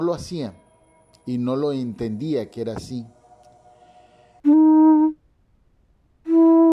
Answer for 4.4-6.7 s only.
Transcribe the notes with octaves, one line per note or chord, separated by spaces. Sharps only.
D4
D#4
E4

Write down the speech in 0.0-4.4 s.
lo hacía y no lo entendía que era así.